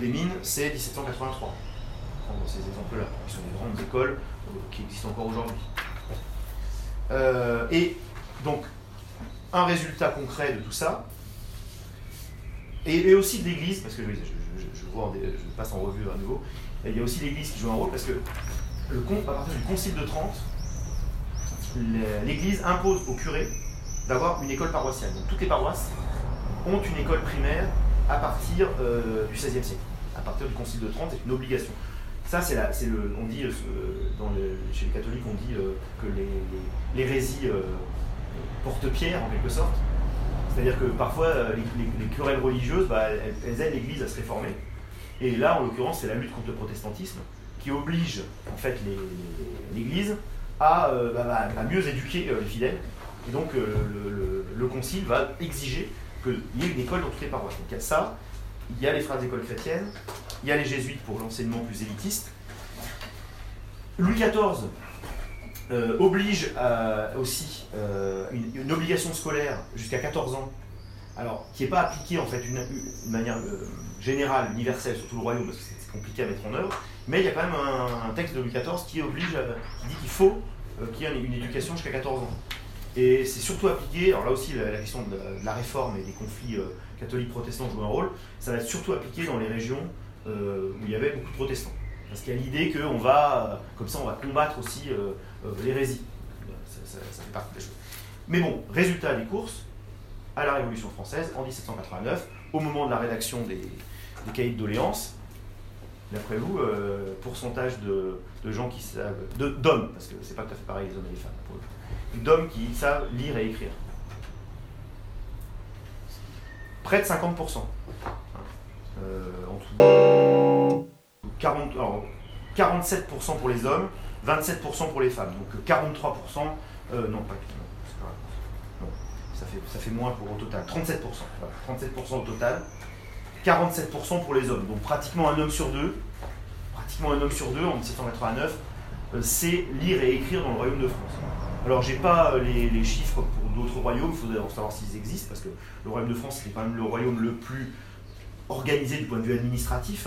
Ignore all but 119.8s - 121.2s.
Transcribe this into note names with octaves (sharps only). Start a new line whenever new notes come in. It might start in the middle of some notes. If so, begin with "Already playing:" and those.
Already playing: C#2 C#3 G3 C#4